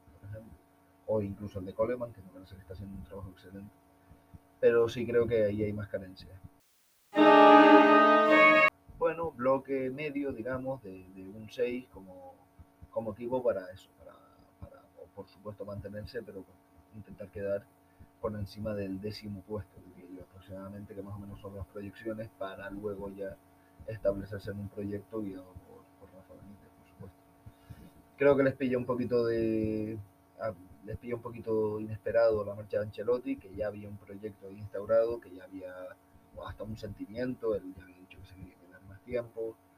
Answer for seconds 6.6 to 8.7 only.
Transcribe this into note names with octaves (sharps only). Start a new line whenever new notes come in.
A3 D4 D#4 G#4
C#5 D#5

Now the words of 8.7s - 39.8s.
Bueno, bloque medio, digamos, de, de un 6 como, como equipo para eso, para, para o por supuesto mantenerse, pero intentar quedar por encima del décimo puesto, diría yo aproximadamente, que más o menos son las proyecciones, para luego ya establecerse en un proyecto guiado por, por Rafa Benítez, por supuesto. Creo que les pilla un poquito de. ah, les pilla un poquito inesperado la marcha de Ancelotti, que ya había un proyecto instaurado, que ya había hasta un sentimiento, él ya había dicho que se quería quedar más tiempo,